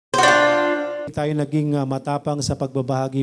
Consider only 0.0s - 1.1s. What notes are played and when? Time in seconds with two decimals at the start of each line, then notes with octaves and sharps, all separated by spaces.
0.14 C5
0.18 F#4
0.23 D4
0.28 F4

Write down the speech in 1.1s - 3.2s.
tayo naging uh, matapang sa pagbabahagi